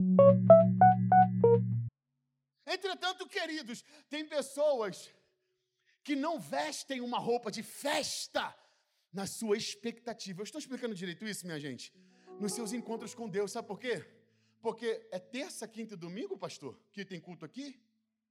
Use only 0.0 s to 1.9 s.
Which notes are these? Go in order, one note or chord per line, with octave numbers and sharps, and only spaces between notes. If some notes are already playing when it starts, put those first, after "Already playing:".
Already playing: F#3
A#2 C#5
F#3 E5
A#2 F#5
F#3 F#5
A#2 A#4